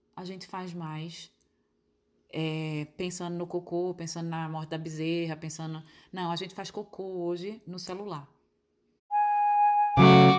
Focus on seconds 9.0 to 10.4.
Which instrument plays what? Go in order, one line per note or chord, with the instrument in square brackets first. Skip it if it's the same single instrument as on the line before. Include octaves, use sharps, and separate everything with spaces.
[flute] G#5
[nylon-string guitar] C#3 F#3 A3 [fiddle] F#4 D6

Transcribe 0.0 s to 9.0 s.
a gente faz mais é, pensando no cocô, pensando na morte da bezerra, pensando. Não, a gente faz cocô hoje no celular.